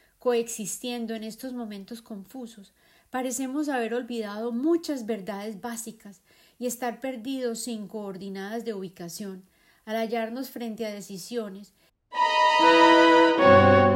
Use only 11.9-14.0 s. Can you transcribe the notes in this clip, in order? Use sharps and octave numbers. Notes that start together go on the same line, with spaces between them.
D#5 A#5 B5
E4 B4
G2 B2 C4 F#4 C#5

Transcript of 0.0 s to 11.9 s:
coexistiendo en estos momentos confusos, parecemos haber olvidado muchas verdades básicas y estar perdidos sin coordinadas de ubicación, al hallarnos frente a decisiones